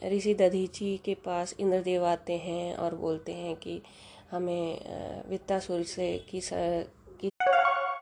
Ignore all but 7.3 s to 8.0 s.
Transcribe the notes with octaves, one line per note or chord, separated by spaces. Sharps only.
F#5
C#5
F5
F#5
C#6